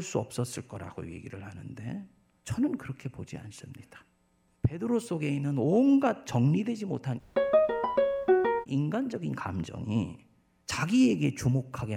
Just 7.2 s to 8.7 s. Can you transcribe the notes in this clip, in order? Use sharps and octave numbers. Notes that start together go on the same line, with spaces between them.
C#5
D#5
A#4
B5
C#5
F#4
A#4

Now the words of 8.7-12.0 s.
인간적인 감정이 자기에게 주목하게